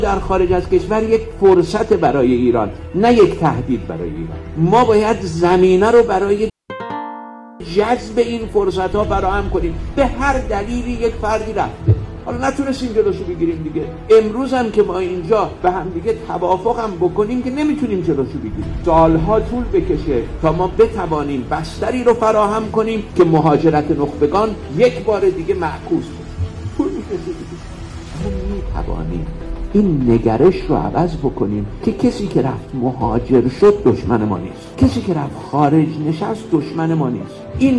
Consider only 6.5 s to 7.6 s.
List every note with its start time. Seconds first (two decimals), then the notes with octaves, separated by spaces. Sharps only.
6.70 C5
6.80 A#3
6.90 D4